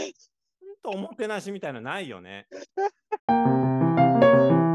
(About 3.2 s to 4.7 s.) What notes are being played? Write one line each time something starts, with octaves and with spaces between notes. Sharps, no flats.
A#3 G5
C3
C3
E3
C3 F5
A#3
C#5
C3
E3